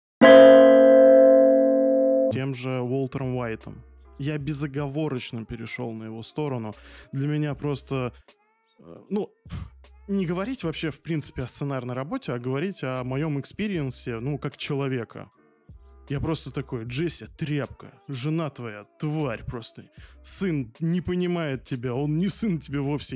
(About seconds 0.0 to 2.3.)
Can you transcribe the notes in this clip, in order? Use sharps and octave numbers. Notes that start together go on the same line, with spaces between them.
A#3 C#4 C5 E5 C6 G#6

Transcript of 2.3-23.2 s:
тем же Уолтером Уайтом. Я безоговорочно перешел на его сторону. Для меня просто... э, Ну, не говорить вообще, в принципе, о сценарной работе, а говорить о моем experience е, ну, как человека. Я просто такой, Джесси, тряпка, жена твоя, тварь просто. Сын не понимает тебя, он не сын тебе вовсе.